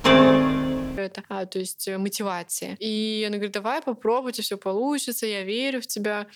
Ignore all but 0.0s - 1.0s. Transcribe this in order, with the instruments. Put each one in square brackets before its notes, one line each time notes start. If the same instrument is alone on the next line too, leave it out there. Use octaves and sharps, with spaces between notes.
[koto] D#3 A3 C4 G#4 A4 D5